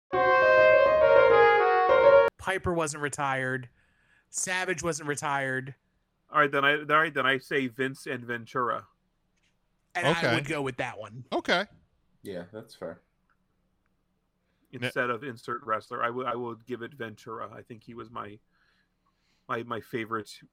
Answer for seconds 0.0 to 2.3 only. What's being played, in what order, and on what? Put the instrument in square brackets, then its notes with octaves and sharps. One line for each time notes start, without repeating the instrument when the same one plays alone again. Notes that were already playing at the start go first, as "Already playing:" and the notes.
[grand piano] F#4 [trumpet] C5
[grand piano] D#5
D#5
C#5
D#5
[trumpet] A#4 [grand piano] C#5
[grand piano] C5
[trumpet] G#4 [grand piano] A#4
[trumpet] F#4
[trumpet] A#4 [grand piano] C5
[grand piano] C#5